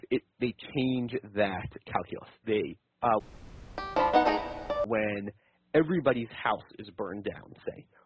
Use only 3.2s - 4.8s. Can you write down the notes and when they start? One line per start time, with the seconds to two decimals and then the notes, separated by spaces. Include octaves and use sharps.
3.78 G4
3.96 F3 D4 F4 B5
4.13 B3 D#4 F#5
4.25 A3 D#4 G#4 G5 A#5
4.37 E4
4.70 D5